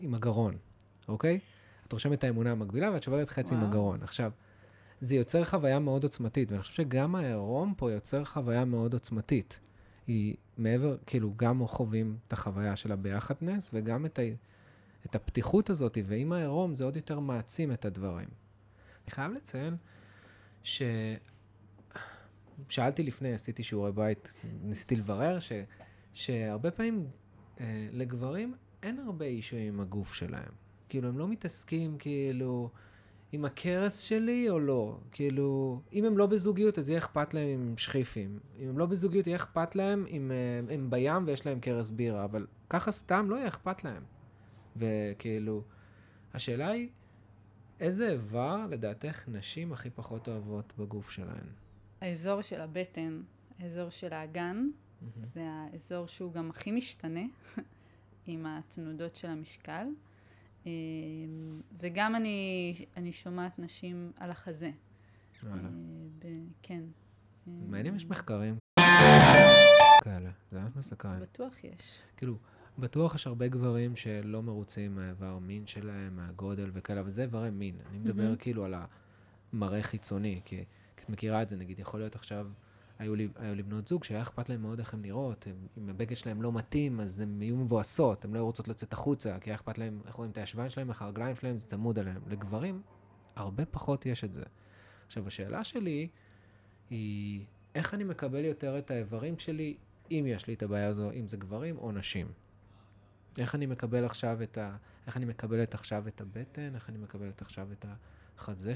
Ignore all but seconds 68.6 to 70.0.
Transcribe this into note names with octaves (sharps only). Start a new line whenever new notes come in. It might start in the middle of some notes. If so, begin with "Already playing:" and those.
F3
D2
C2
D5
A5